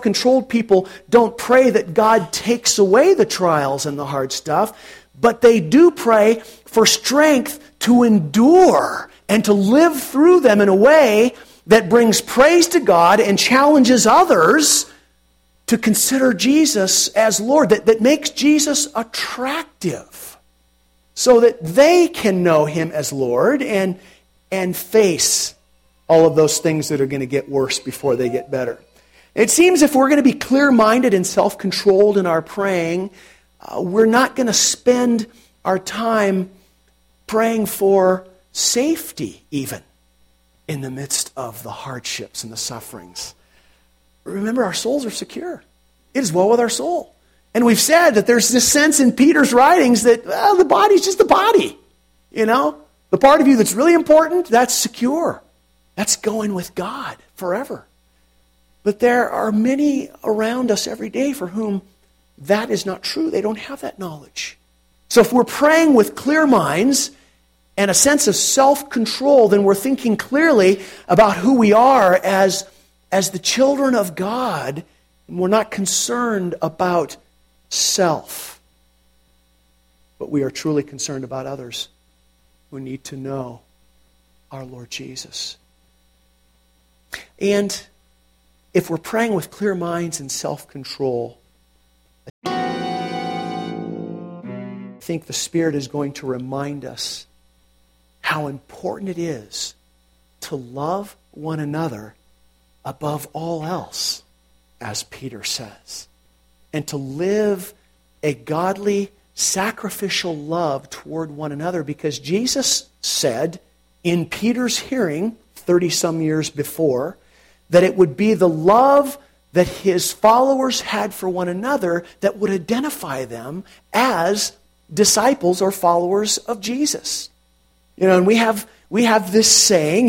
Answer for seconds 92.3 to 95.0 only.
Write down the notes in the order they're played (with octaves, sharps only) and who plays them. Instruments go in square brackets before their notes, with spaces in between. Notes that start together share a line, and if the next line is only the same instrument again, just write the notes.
[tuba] A1 [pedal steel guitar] F3 [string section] B3 F#5 G5 [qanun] F#4
[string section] B2 [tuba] G3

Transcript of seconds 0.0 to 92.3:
controlled people don't pray that God takes away the trials and the hard stuff, but they do pray for strength to endure and to live through them in a way that brings praise to God and challenges others to consider Jesus as Lord, that, that makes Jesus attractive so that they can know Him as Lord and, and face all of those things that are going to get worse before they get better. It seems if we're going to be clear minded and self controlled in our praying, uh, we're not going to spend our time praying for safety, even in the midst of the hardships and the sufferings. Remember, our souls are secure. It is well with our soul. And we've said that there's this sense in Peter's writings that well, the body's just the body. You know? The part of you that's really important, that's secure. That's going with God forever. But there are many around us every day for whom that is not true. They don't have that knowledge. So if we're praying with clear minds and a sense of self control, then we're thinking clearly about who we are as, as the children of God, and we're not concerned about self. But we are truly concerned about others who need to know our Lord Jesus. And if we're praying with clear minds and self control, I